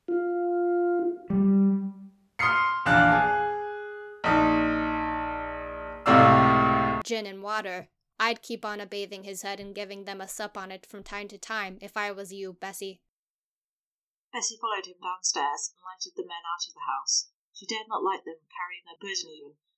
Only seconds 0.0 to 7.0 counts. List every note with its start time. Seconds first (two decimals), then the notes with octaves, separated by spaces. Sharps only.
0.08 F4
1.30 G3
2.39 C6 D#6 F6 C7 C#7
2.86 A#1 E2 D4 F5 A5 F#6
3.12 G#4
4.24 A#1 D#4
6.06 C#2 A2 C3 D5 F5 E6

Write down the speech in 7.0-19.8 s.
gin and water. I'd keep on a bathing his head and giving them a sup on it from time to time, if I was you, Bessie. Bessie followed him downstairs and lighted the men out of the house. She dared not light them, carrying their burden even,